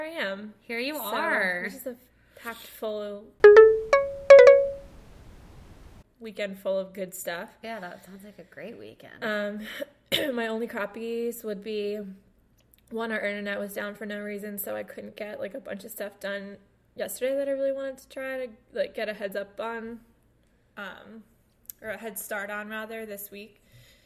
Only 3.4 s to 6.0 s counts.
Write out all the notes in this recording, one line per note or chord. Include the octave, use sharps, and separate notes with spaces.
G#4
A4
C#5
C#5
B4
C#5